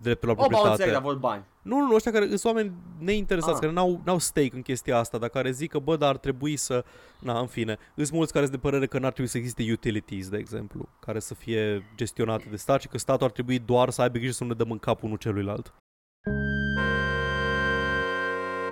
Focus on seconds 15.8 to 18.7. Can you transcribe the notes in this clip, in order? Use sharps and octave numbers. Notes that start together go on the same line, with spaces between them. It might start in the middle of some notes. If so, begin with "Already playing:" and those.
C#2 G#3 G6
F#2 A#4 C5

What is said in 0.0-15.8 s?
dreptul la O, ba, proprietate. înțeleg, dar vor bani. Nu, nu, nu, ăștia care sunt oameni neinteresați, Ah. care n-au, n-au stake în chestia asta, dar care zic că, bă, dar ar trebui să... Na, în fine. Sunt mulți care sunt de părere că n-ar trebui să existe utilities, de exemplu, care să fie gestionate de stat și că statul ar trebui doar să aibă grijă să nu ne dăm în cap unul celuilalt.